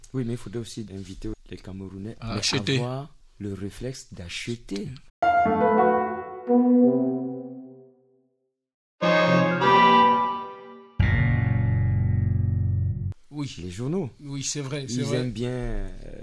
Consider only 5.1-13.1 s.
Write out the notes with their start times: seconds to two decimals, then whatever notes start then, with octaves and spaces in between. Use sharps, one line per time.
5.22 F5
5.45 A3
5.61 B4
5.78 F#4
6.48 B3
6.84 C3
9.02 F3 D#4 C5 C#5 G#5 G#6
9.28 C3 F3 F4
9.47 F6 G6
9.61 A#3 G4 B4 G#5 B5
10.99 F#1 A#2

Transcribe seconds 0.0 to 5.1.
Oui, mais il faudrait aussi inviter les Camerounais À à acheter. avoir le réflexe d'acheter